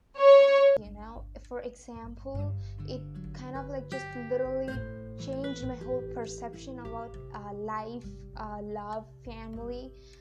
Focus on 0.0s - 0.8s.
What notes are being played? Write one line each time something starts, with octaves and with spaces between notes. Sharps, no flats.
C#5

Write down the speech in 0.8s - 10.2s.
you know. For example, it kind of like just literally changed my whole perception about uh, life, uh, love, family.